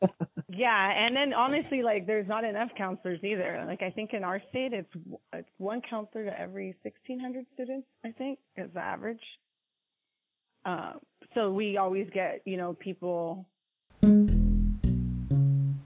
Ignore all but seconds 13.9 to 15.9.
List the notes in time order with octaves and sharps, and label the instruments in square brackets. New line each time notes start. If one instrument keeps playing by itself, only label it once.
[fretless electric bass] G#3
E1
B1
C#3